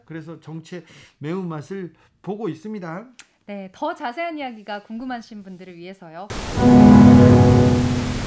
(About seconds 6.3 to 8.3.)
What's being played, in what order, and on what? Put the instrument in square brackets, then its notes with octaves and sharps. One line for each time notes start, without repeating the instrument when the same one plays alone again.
[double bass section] G#1 C#2 F#2 B2 G#3 B3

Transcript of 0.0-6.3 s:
그래서 정치의 매운맛을 보고 있습니다. 네, 더 자세한 이야기가 궁금하신 분들을 위해서요.